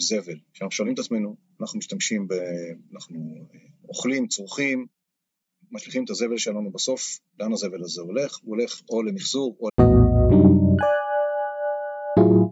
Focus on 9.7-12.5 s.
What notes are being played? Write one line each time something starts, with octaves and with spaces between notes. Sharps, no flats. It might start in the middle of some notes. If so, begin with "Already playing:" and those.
A#1 E2 A2 B3 F#4 D#5
F#2 C3 F#3 G3 D4 D#4
D5 G#5 F#6
A2 F#3 E4 F4 G#4